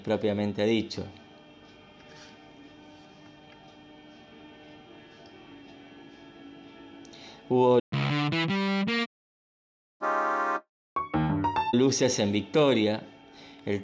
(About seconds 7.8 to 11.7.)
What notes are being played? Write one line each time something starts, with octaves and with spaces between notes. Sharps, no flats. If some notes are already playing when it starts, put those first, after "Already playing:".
C#2
D3
E3
G3
A#3
G#3 C#4 D#4 F4 G4
C#6
D#2
G2
A#5
A5